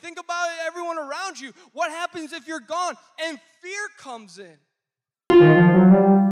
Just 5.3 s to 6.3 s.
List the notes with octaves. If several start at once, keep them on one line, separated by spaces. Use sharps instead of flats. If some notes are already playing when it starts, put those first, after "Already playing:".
Already playing: F4
D#3
F3
F#3
G3